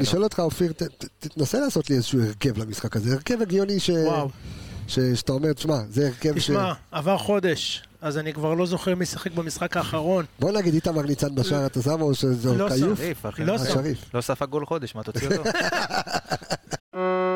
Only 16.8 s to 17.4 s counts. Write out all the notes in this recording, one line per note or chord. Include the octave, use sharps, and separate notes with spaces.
F#3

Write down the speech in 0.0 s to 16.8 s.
אני שואל אותך, אופיר, תנסה לעשות לי איזשהו הרכב למשחק הזה, הרכב הגיוני ש... וואו. שאתה אומר, תשמע, זה הרכב ש... תשמע, עבר חודש, אז אני כבר לא זוכר מי שיחק במשחק האחרון. בוא נגיד איתמר ניצן בשער, אתה שם או שזה לא כיוף? לא שם. לא ספג גול חודש, מה תוציא אותו?